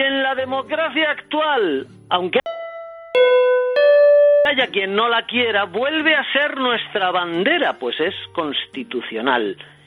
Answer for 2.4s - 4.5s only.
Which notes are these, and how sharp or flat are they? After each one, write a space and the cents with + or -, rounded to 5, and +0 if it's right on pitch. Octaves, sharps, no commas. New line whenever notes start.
E5 +15
B4 +25
D5 -15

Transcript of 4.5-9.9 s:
haya quien no la quiera, vuelve a ser nuestra bandera, pues es constitucional.